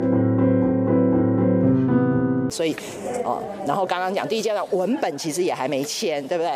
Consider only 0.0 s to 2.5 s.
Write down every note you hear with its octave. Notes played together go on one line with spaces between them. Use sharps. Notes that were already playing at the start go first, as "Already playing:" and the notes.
Already playing: A2 F#3 C4 E4 B4
A2
F#3 C4 E4 B4
A2
F#3 C4 E4 B4
A2
F#3 C4 E4 B4
C3
E3 B3
C3